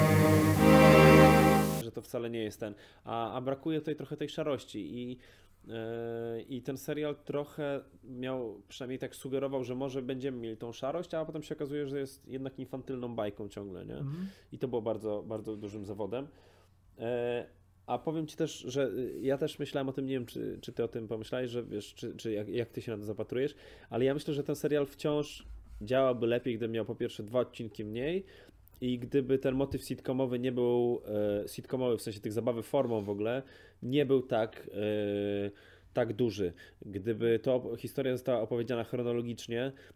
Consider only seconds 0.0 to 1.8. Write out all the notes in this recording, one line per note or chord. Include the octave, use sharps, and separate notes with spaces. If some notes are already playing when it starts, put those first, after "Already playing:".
Already playing: G#1 G2 D#3
D#2 D#3 G#3 C4 G4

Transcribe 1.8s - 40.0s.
Że to wcale nie jest ten, a, a brakuje tutaj trochę tej szarości i yy, i ten serial trochę miał, przynajmniej tak sugerował, że może będziemy mieli tą szarość, a potem się okazuje, że jest jednak infantylną bajką ciągle, nie? Mhm. I to było bardzo, bardzo dużym zawodem. E, a powiem ci też, że y, ja też myślałem o tym, nie wiem, czy, czy ty o tym pomyślałeś, że wiesz, czy, czy jak, jak ty się na to zapatrujesz, ale ja myślę, że ten serial wciąż działałby lepiej, gdyby miał po pierwsze dwa odcinki mniej i gdyby ten motyw sitcomowy nie był e, sitcomowy, w sensie tych zabawy formą w ogóle, nie był tak e, tak duży. Gdyby to historia została opowiedziana chronologicznie,